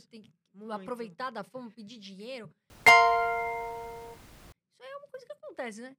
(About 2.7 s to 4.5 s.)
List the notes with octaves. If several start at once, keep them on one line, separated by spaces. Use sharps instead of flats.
A#4 F5 C6 C7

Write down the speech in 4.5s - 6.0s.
Isso é uma coisa que acontece, né?